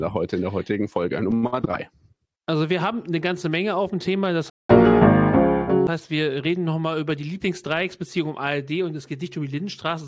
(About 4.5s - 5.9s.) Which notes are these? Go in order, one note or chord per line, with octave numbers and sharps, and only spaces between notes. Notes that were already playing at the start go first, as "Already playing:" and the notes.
A#1 A#2 F#3 A#3 F#4
G#4
G#1 G#2 D#3 A#3
C#2 C#3 F3
C#3 F#3